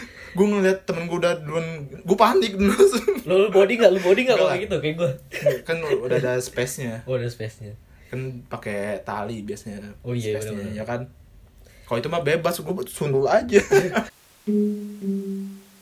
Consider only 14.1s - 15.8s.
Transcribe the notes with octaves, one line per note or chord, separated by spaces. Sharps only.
G#3
G3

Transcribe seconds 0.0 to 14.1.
gue ngeliat temen gue udah duluan, gue panik dulu. Lo, lo body nggak? Lo body nggak kalau gitu kayak gue? kan udah ada space-nya. Oh ada space-nya. Kan pakai tali biasanya. Oh iya, space-nya, bener-bener. ya kan. Kalau itu mah bebas, gue sundul aja.